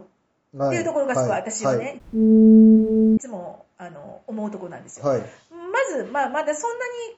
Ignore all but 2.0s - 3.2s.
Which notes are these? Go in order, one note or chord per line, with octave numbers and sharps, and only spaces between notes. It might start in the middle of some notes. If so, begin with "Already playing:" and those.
A3
A3